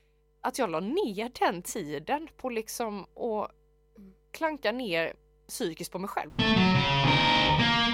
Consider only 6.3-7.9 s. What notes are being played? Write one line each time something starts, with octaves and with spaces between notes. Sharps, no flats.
A3
F#3
C#3
D2 A#4
A#3